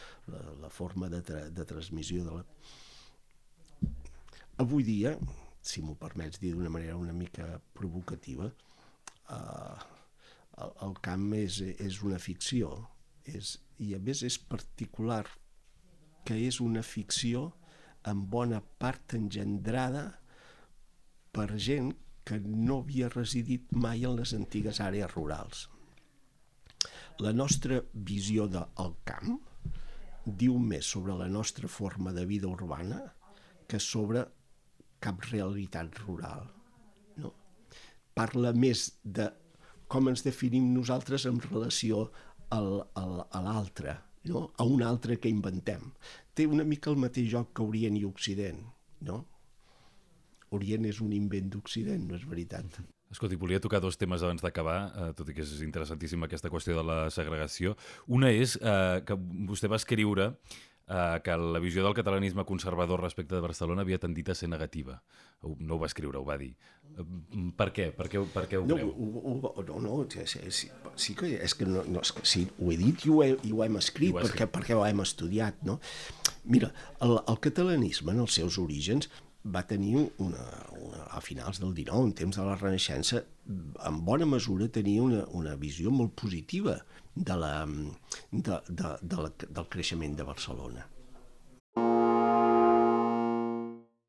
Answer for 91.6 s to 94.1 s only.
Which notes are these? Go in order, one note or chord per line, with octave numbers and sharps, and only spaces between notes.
A#2 F4 G#4